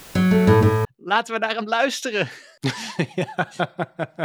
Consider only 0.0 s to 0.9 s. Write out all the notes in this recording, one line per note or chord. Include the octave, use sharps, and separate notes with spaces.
F#3
A3
A2
A2